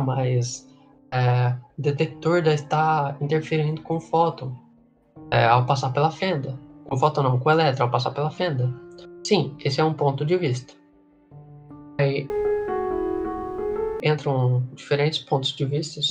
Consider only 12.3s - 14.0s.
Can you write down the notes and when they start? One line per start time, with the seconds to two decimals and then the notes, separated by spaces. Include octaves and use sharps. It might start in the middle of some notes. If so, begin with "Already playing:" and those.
Already playing: G#4
12.45 G#4
12.68 F#4
12.91 E4
13.25 F#4
13.58 G#4
13.76 A4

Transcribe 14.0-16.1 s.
entram diferentes pontos de vista,